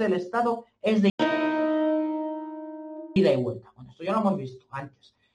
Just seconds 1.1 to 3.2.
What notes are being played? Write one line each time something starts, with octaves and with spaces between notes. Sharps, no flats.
D#4 E4 D#5